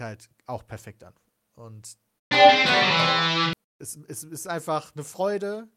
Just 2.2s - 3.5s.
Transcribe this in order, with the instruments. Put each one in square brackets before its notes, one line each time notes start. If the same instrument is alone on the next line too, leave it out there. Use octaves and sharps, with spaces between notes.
[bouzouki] G3 C4 F4 G#4 [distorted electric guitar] D4
[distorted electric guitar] C4
[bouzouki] F#3 A3 C#4 F#4 [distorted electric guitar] B3
[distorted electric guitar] G3
F#3
E3
[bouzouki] G#3 C4 F4